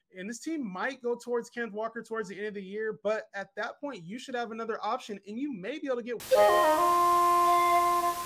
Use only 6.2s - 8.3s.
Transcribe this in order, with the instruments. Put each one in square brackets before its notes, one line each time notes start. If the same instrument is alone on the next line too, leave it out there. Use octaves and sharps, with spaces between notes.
[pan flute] C5
[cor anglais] G#4 [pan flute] D#5
[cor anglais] F4
D#4
F4
[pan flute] F5
[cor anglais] F4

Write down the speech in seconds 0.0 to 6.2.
And this team might go towards Kenneth Walker towards the end of the year, but at that point, you should have another option, and you may be able to get